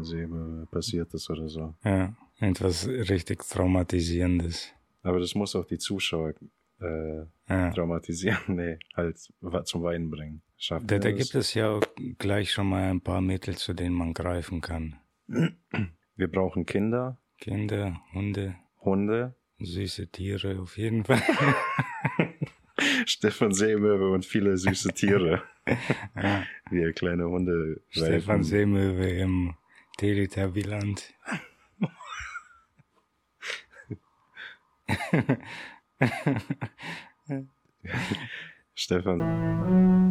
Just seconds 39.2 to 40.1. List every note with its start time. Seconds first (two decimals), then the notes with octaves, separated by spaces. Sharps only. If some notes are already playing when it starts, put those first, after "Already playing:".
Already playing: A2 E3
39.65 F#3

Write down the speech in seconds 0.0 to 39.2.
Seebe passiert ist oder so. ja. Etwas richtig Traumatisierendes. Aber das muss auch die Zuschauer äh, Ja. traumatisieren. Nee, halt zum Weinen bringen. Schaffen Da, da gibt es ja auch gleich schon mal ein paar Mittel, zu denen man greifen kann. Wir brauchen Kinder, Kinder, Hunde, Hunde, süße Tiere auf jeden Fall. Stefan Seemöwe und viele süße Tiere. Ja. Wir kleine Hunde. Stefan Seemöwe im Teletubbyland. Stefan